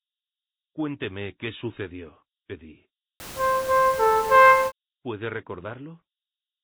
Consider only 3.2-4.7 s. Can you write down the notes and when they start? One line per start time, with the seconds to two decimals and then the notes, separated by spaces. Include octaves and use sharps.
3.37 C5
3.68 C5
3.99 A4
4.30 C5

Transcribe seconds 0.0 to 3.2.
Cuénteme qué sucedió, pedí.